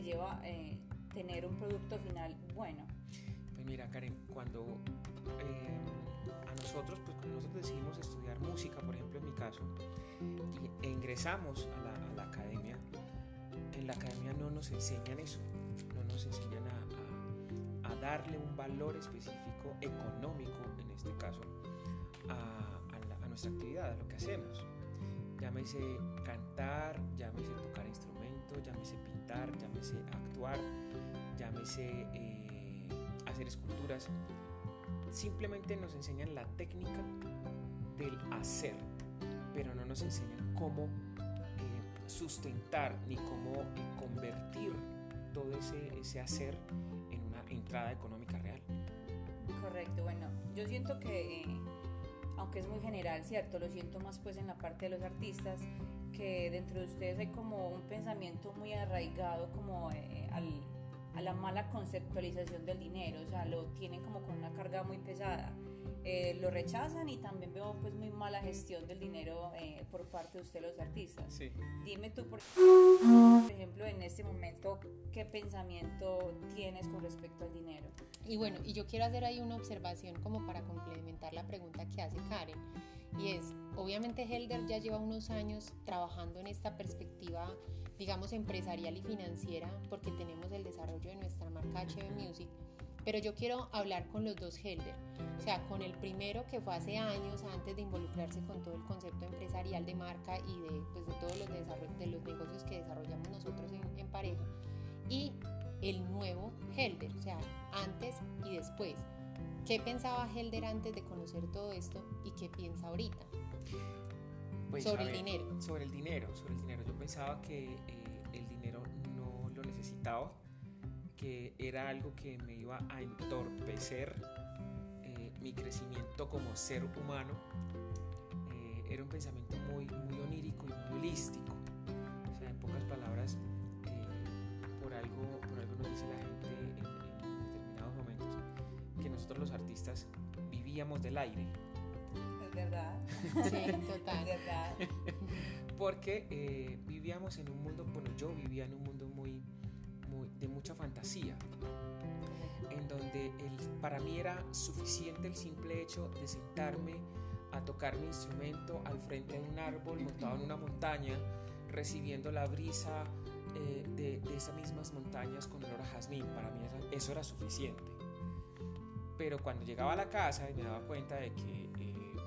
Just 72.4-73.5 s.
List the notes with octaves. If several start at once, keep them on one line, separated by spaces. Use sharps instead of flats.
F#4
A#3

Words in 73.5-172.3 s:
ejemplo, en este momento, ¿qué pensamiento tienes con respecto al dinero? Y bueno, y yo quiero hacer ahí una observación como para complementar la pregunta que hace Karen. Y es, obviamente Helder ya lleva unos años trabajando en esta perspectiva, digamos, empresarial y financiera, porque tenemos el desarrollo de nuestra marca HB Music pero yo quiero hablar con los dos Helder, o sea, con el primero que fue hace años antes de involucrarse con todo el concepto empresarial de marca y de, pues, de todos los, de los negocios que desarrollamos nosotros en, en pareja, y el nuevo Helder, o sea, antes y después. ¿Qué pensaba Helder antes de conocer todo esto y qué piensa ahorita? Pues, sobre el dinero. Sobre el dinero, sobre el dinero. Yo pensaba que eh, el dinero no lo necesitaba que era algo que me iba a entorpecer eh, mi crecimiento como ser humano. Eh, era un pensamiento muy, muy onírico y muy holístico. O sea, en pocas palabras, eh, por, algo, por algo nos dice la gente en, determinados momentos que nosotros los artistas vivíamos del aire. Es verdad. Sí, total. Es verdad. Porque vivíamos en un mundo, bueno, yo vivía en un mundo muy de mucha fantasía, en donde el, para mí era suficiente el simple hecho de sentarme a tocar mi instrumento al frente de un árbol montado en una montaña, recibiendo la brisa eh, de, esas mismas montañas con olor a jazmín. Para mí eso, era suficiente. Pero cuando llegaba a la casa y me daba cuenta de que eh,